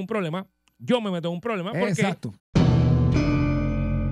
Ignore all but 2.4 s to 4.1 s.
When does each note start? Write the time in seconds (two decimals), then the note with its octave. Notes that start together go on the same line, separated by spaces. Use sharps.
2.55 D#2 B2 D3 E3
3.12 F1 C#3 D4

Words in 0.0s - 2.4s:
un problema, yo me meto en un problema porque Exacto.